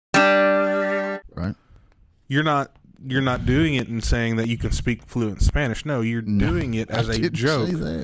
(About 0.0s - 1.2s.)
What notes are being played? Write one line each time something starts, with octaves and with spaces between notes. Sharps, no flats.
G3 D4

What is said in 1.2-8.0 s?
right? You're not. You're not doing it and saying that you can speak fluent Spanish. No, you're doing it as I a joke,